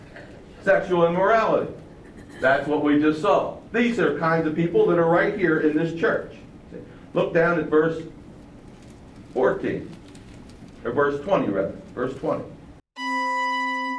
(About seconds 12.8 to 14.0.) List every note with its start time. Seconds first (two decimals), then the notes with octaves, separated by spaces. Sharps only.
12.97 C4 B5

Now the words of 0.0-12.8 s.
Sexual immorality. That's what we just saw. These are kinds of people that are right here in this church. Look down at verse 14. Or verse 20, rather. Verse 20.